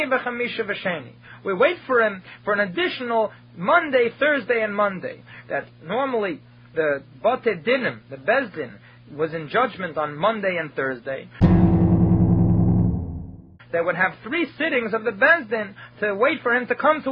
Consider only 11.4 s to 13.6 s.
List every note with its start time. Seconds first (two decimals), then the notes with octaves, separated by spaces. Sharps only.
11.41 D1 F2 E3 F#3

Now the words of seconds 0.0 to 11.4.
We wait for him for an additional Monday, Thursday, and Monday. That normally the Bate Dinim, the Bezdin, was in judgment on Monday and Thursday.